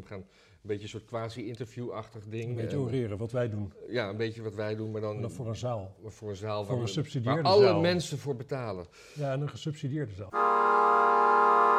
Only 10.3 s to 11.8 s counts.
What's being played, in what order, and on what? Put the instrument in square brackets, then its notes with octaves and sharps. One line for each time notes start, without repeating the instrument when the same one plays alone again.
[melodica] G3 A#3 F4 G#4